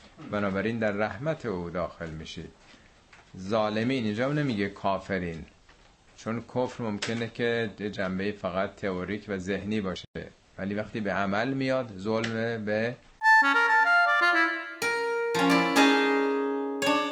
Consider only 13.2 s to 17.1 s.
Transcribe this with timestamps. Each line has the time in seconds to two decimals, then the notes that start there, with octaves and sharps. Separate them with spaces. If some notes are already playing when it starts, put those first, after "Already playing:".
13.24 A5
13.43 C#4
13.55 A#4
13.68 A5
13.85 F5
14.07 D5
14.21 F4
14.35 E4
14.82 A#4
15.34 F3 C#4
15.50 E4 D5
15.76 C#4 D#4 G#4 D#5 A5
16.82 D4 C#5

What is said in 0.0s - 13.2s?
بنابراین در رحمت او داخل میشید. ظالمین اینجا نمیگه کافرین. چون کفر ممکنه که جنبه فقط تئوریک و ذهنی باشه ولی وقتی به عمل میاد ظلم به